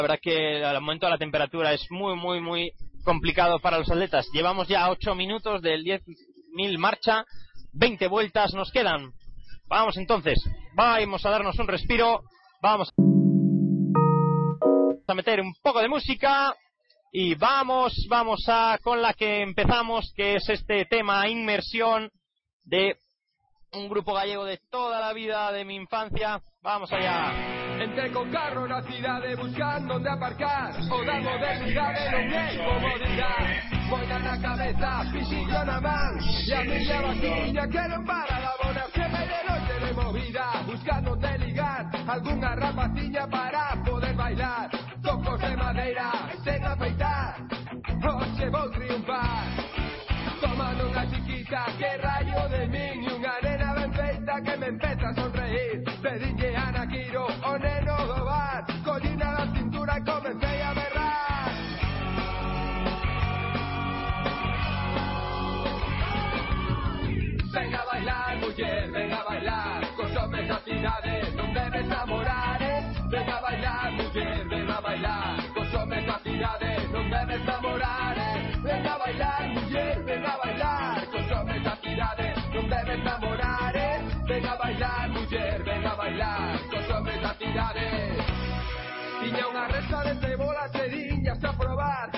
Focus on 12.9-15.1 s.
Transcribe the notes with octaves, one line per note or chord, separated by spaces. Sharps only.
D3 F#3 G3 C#4 E4
D3 F3 A#4 A#5 D#6
C#4 F#4 A#4 B4 D#5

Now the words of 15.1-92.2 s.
a meter un poco de música y vamos, vamos a con la que empezamos, que es este tema inmersión de un grupo gallego de toda la vida de mi infancia. Vamos allá. Entré con carro na cidade buscando onde aparcar. O da modernidade non é comodidad. Boina na cabeza, pisillo na man E a miña vaquiña que non para da bona Que me de noche de movida. Buscando onde ligar Algúnha rapaciña para bailar Tocos de madeira, sen afeitar Hoxe vou triunfar. Tomando unha chiquita que rayo de min E unha nena ben feita que me empeza a sonreír. Pedinlle a Nakiro o neno do bar Collina da cintura e comecei a berrar Ven a bailar, muller, ven a bailar Cos homes da Cidade non debes namorar eh? Ven a bailar, muller, ven a bailar Cos homes da cidade non debes namorar eh? Ven a bailar, muller, ven a bailar Cos homes da cidade Tiña unha resta de cebolas e diñas a probar